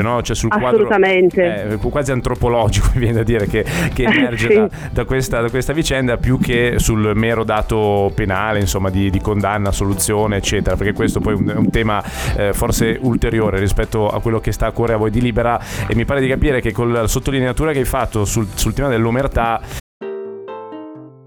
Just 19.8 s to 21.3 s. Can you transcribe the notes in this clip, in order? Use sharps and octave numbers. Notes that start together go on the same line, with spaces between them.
A3 G4 A#4
A2
A2 A4 C5
D#4
C3